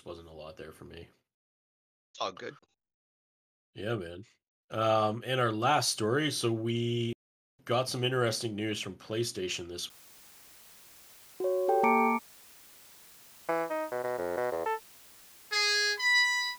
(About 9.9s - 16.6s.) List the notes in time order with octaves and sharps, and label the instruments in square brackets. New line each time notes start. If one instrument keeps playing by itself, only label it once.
[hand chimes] F#4 C#5
G4 A4 G5
A#3 A5 A#5 D6 C#7 D7
[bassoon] E3
D#4
B2
B2
F2
B2
E2
A4
[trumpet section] G#4
B5